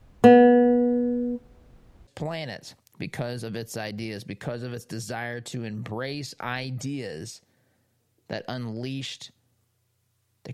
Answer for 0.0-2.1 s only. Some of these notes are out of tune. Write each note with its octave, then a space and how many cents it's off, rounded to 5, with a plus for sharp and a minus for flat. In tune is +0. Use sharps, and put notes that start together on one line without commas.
B3 -25